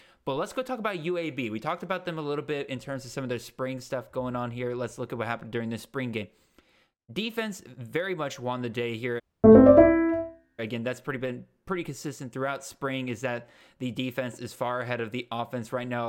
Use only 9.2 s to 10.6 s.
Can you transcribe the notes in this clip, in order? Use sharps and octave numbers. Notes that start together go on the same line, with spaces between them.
A3
C4
D5
E4